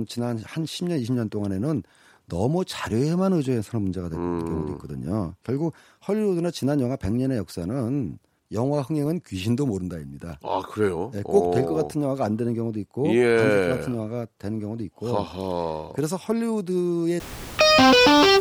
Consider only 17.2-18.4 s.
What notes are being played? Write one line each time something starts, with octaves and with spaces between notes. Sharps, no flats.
D#5
C4
B4
D4
G4